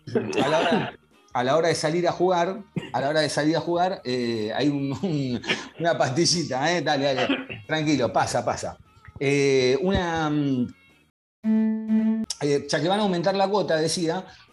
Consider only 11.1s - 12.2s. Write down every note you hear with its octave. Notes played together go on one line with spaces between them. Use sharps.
A3
A3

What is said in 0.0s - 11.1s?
a la hora, a la hora de salir a jugar, a la hora de salir a jugar, eh, hay un- un- una pastillita, ¿eh? Dale, dale, tranquilo, pasa, pasa. Eh, una, mm,